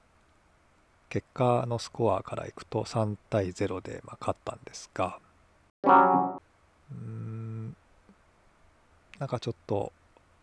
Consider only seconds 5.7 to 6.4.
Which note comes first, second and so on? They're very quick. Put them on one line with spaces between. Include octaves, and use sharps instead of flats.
G3 C#4 F#3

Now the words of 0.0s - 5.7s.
結果のスコアからいくと3対0でま勝ったんですが。